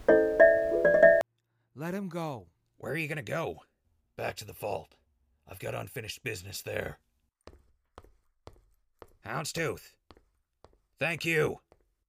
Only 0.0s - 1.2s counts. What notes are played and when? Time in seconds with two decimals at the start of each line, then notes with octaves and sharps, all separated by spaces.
0.08 C#4 E4 A4 C5 C#5 D#5
0.40 D5 E5
0.71 F4 G#4 B4
0.85 D5
0.94 D#5
1.03 D5 E5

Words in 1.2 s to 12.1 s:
Let him go. Where are you gonna go? Back to the vault. I've got unfinished business there. Houndstooth. Thank you.